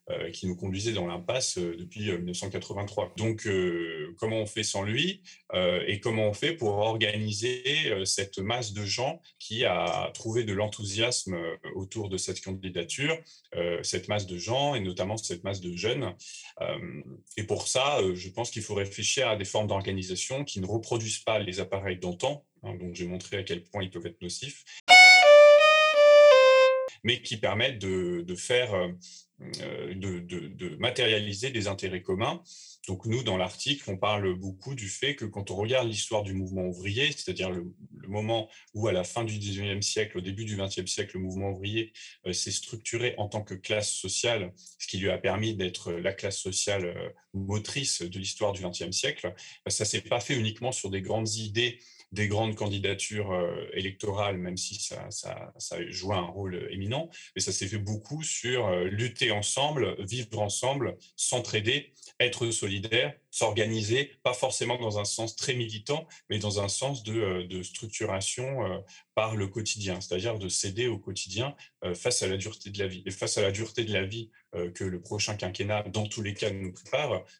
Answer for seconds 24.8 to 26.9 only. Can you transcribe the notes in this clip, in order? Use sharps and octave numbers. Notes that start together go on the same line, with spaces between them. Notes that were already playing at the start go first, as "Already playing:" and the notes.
F#5
D5
D#5
D5
C5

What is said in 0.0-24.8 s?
qui nous conduisait dans l'impasse depuis 1983. Donc, comment on fait sans lui et comment on fait pour organiser cette masse de gens qui a trouvé de l'enthousiasme autour de cette candidature, cette masse de gens et notamment cette masse de jeunes. et pour ça, je pense qu'il faut réfléchir à des formes d'organisation qui ne reproduisent pas les appareils d'antan, Hein, donc j'ai montré à quel point ils peuvent être nocifs,